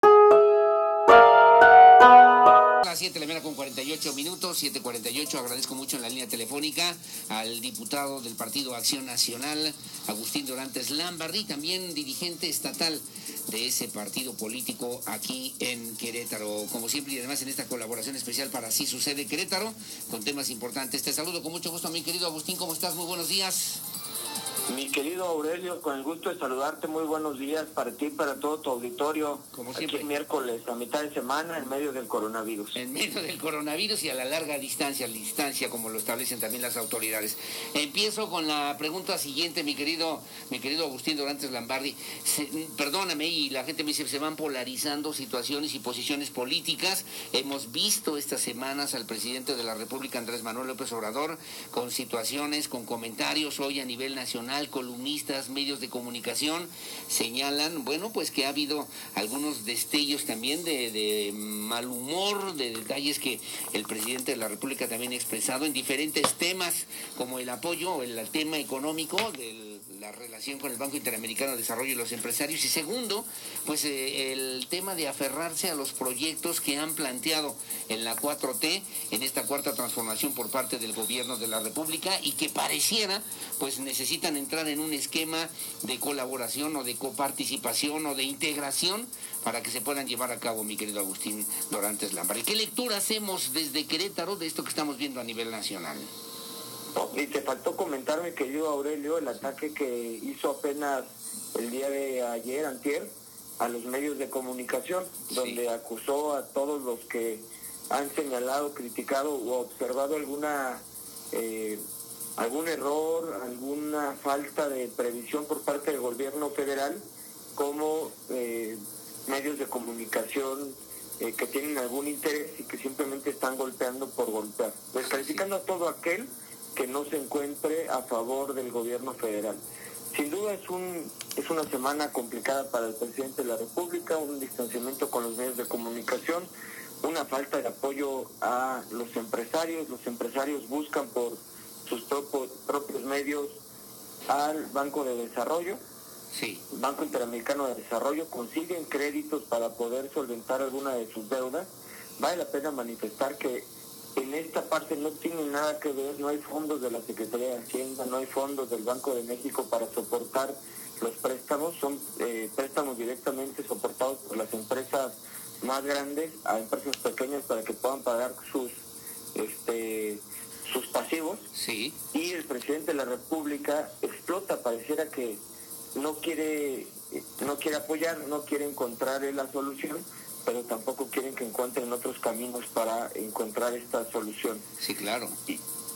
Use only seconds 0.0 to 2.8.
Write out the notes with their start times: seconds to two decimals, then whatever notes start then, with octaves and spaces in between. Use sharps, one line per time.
0.03 G#4
0.31 E5
1.08 A#4 D5 E5 F5
1.61 F#5
2.00 B3 B4
2.46 D#5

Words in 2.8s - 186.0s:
Las 7 de la mañana con 48 minutos, 7.48. Agradezco mucho en la línea telefónica al diputado del Partido Acción Nacional, Agustín Dorantes Lambarri, también dirigente estatal de ese partido político aquí en Querétaro. Como siempre, y además en esta colaboración especial para Así Sucede Querétaro, con temas importantes. Te saludo con mucho gusto, mi querido Agustín. ¿Cómo estás? Muy buenos días. Mi querido Aurelio, con el gusto de saludarte, muy buenos días para ti y para todo tu auditorio. Como Aquí siempre. miércoles, a mitad de semana, en medio del coronavirus. En medio del coronavirus y a la larga distancia, a la distancia, como lo establecen también las autoridades. Empiezo con la pregunta siguiente, mi querido, mi querido Agustín Dorantes Lambardi. Se- perdóname, y la gente me dice, se van polarizando situaciones y posiciones políticas. Hemos visto estas semanas al presidente de la República, Andrés Manuel López Obrador, con situaciones, con comentarios hoy a nivel nacional, columnistas, medios de comunicación, señalan, bueno, pues que ha habido algunos destellos también de, de mal humor, de detalles que el presidente de la República también ha expresado en diferentes temas, como el apoyo, el tema económico de la relación con el Banco Interamericano de Desarrollo y los empresarios. Y segundo, pues eh, el tema de aferrarse a los proyectos que han planteado en la 4T, en esta cuarta transformación por parte del gobierno de la República y que pareciera, pues necesitan entrar en un esquema de colaboración o de coparticipación o de integración para que se puedan llevar a cabo, mi querido Agustín Dorantes Lámpara. ¿Qué lectura hacemos desde Querétaro de esto que estamos viendo a nivel nacional? Y te faltó comentar, mi querido Aurelio, el ataque que hizo apenas el día de ayer, antier, a los medios de comunicación, Sí. donde acusó a todos los que han señalado, criticado o observado alguna eh, algún error, alguna falta de previsión por parte del gobierno federal, como eh, medios de comunicación eh, que tienen algún interés y que simplemente están golpeando por golpear, descalificando a todo aquel que no se encuentre a favor del gobierno federal. Sin duda es un es una semana complicada para el presidente de la República, un distanciamiento con los medios de comunicación, una falta de apoyo a los empresarios, los empresarios buscan por sus propo- propios medios al Banco de Desarrollo, Sí, Banco Interamericano de Desarrollo, consiguen créditos para poder solventar alguna de sus deudas. Vale la pena manifestar que en esta parte no tiene nada que ver, no hay fondos de la Secretaría de Hacienda, no hay fondos del Banco de México para soportar los préstamos, son eh, préstamos directamente soportados por las empresas más grandes a empresas pequeñas para que puedan pagar sus este sus pasivos. Sí, y el presidente de la República explota, pareciera que no quiere no quiere apoyar, no quiere encontrar la solución, pero tampoco quieren que encuentren otros caminos para encontrar esta solución. sí, claro. Y-